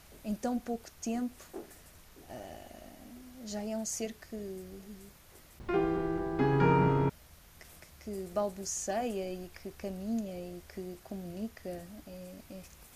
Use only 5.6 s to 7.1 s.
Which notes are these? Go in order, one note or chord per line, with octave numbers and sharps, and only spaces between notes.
F4
E3 G4
E3
E3
C#3 G#4
F2 A#4
F2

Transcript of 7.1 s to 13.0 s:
que balbuceia e que caminha e que comunica. É, é,